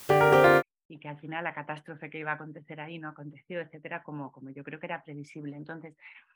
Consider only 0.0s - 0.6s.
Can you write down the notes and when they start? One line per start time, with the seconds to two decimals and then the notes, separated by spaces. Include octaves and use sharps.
0.09 D3 G4
0.21 A#4
0.32 C4 G4
0.44 F4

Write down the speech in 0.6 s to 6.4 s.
y que al final la catástrofe que iba a acontecer ahí no aconteció, etcétera, como, como yo creo que era previsible. Entonces,